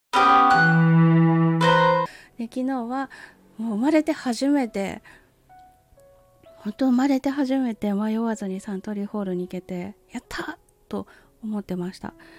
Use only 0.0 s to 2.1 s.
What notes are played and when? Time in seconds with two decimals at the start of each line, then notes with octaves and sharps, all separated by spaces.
0.13 B3 C#4 G4
0.50 E3 F#6
1.61 B4 C5 A#5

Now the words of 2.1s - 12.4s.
で昨日はもう生まれて初めて本当生まれて初めて迷わずにサントリーホールに行けてやったと思ってました。